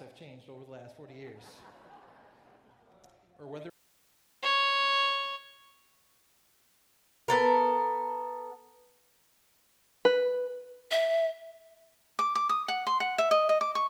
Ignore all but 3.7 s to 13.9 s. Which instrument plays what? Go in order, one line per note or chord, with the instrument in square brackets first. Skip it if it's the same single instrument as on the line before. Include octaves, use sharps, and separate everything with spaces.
[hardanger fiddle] C#5
[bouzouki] B3 A4 A#4
[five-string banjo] B4
[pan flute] E5
[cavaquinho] D6
D6
D#6
F#5
C6
F#5
E5
D#5
D#5
D6
C#6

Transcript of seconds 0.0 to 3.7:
have changed over the last 40 years, or whether